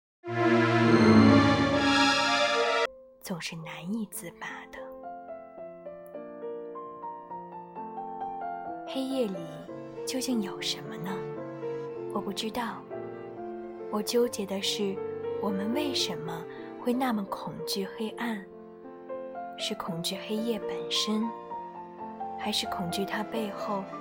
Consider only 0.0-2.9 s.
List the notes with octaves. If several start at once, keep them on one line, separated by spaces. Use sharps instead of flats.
A#2 E4 F4
D#2 G#2 D#3 A3 C7
C#4 D5
G#5 A#5 D6 E6 F6 G#6
D5 F5 D6 D#6
A#4 E5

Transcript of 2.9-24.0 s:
总是难以自拔的。黑夜里究竟有什么呢？我不知道。我纠结的是。我们为什么会那么恐惧黑暗？是恐惧黑夜本身，还是恐惧它背后